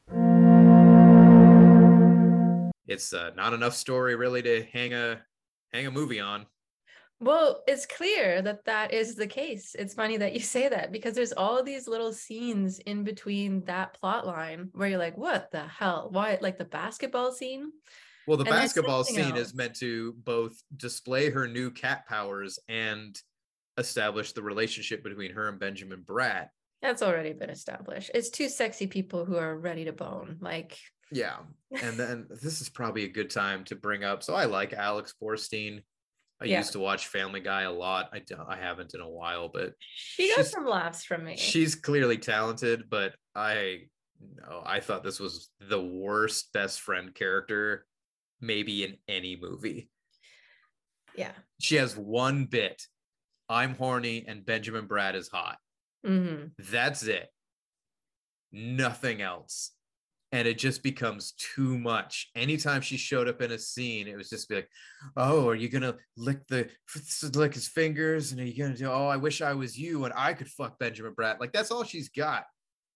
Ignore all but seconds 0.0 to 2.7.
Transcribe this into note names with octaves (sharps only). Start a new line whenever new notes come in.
F3 A#3